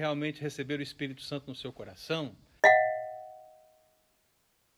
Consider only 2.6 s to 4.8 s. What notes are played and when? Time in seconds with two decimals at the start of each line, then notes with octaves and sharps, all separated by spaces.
2.64 D#5 F5 F#5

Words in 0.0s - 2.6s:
realmente receberam o Espírito Santo no seu coração,